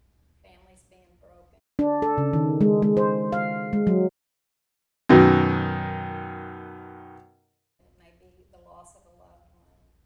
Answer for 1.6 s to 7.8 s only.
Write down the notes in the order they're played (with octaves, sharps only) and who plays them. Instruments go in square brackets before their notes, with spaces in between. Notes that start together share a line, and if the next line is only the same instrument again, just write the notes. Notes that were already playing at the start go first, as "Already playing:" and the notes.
[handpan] D4
A4
C#3
D#3
G#3
G#3
C5
F5
G#3
F#3
[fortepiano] F#2 B2 D#3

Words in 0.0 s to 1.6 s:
families being broken.